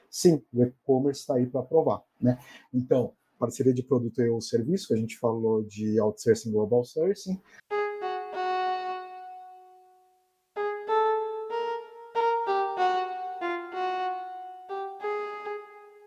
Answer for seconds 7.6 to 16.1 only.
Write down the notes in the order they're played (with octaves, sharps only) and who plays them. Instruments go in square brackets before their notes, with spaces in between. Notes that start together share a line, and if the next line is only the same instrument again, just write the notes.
[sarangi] G#4
F#4
F#4
G#4
A4
A#4
A#4
G4
F#4
F4
F#4
G4
G#4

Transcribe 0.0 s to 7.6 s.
Sim, o e-commerce está aí para provar. Né? Então, parceria de produto e serviço, que a gente falou de outsourcing global sourcing,